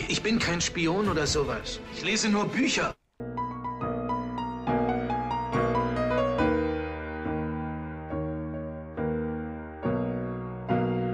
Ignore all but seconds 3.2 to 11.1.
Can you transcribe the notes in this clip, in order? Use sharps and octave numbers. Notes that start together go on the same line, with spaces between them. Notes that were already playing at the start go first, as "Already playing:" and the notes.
Already playing: B1 B2 A#3
B5
C#6
B5
B1 B2 A#3 D#6
B5
A#5
B1 B2 A#3 G#5
F#5
G#5
A#5
B1 B2 A#3 C#6
B5
D#5
B4
C#5
D#2 D#3 A#3 B4
D#2 D#3 A#3
D#2 D#3 A#3 C#5
C#5
D#2 D#3 A#3 B4
B1 B2 F#3 A#3 C#5
B1 B2 F#3 A#3 F5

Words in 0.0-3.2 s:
Ich bin kein Spion oder sowas. Ich lese nur Bücher.